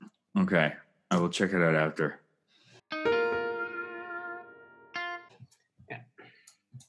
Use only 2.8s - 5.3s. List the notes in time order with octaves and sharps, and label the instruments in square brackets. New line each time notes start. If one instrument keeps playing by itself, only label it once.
[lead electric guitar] D#4
[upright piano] A#4
[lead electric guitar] F4
[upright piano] A#4
[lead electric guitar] F4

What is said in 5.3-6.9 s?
Yeah.